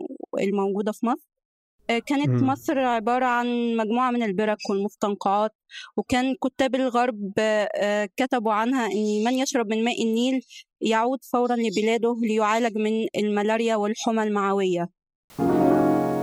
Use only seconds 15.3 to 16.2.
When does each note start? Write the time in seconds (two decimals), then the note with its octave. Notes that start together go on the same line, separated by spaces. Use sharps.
15.38 C#3 F#3 A#3 F4 G#4
15.49 D#4 F#4
15.60 C#4 F4
15.71 D#4 F#4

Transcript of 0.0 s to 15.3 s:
الموجودة في مصر. كانت م. مصر عبارة عن مجموعة من البرك والمستنقعات وكان كتاب الغرب كتبوا عنها أن من يشرب من ماء النيل يعود فورا لبلاده ليعالج من الملاريا والحمى المعوية.